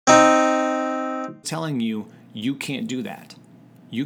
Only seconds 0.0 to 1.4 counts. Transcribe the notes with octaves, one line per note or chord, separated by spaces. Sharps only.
C4 D#4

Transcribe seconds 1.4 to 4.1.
telling you, you can't do that. You